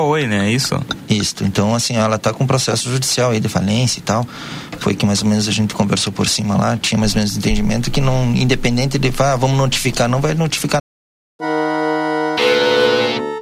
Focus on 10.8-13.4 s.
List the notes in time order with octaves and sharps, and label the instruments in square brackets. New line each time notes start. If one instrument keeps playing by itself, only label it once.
[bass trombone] D#3 [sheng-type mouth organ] A#4 F#5 B5
[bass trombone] D2 [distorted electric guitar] A#2 [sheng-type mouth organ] A4 A#5 [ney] B4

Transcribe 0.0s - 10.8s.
Oi, né? É isso? Isso. Então, assim, ela está com processo judicial aí de falência e tal. Foi que mais ou menos a gente conversou por cima lá, tinha mais ou menos entendimento que não, independente de, ah, vamos notificar, não vai notificar